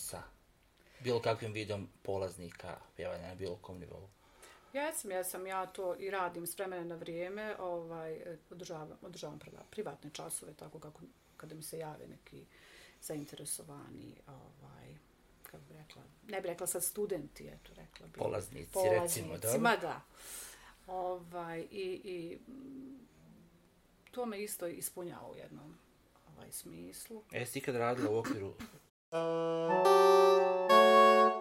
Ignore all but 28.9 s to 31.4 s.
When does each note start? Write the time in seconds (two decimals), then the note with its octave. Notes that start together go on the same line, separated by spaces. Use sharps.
29.13 E3
29.69 F#3 A5
29.85 G4
30.70 A3 F#4 C#5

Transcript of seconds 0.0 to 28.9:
sa bilo kakvim vidom polaznika pjevanja na bilo kom nivou? Jesam, jesam, ja to i radim s vremena na vrijeme, ovaj, održavam, održavam priva- privatne časove, tako kako kada mi se jave neki zainteresovani, ovaj, kako bi rekla, ne bi rekla sad studenti, eto rekla bi. Polaznici, recimo, dobro. Polaznicima, da. Ovaj, i, i to me isto ispunjava u jednom ovaj, smislu. Jesi ikad radila u okviru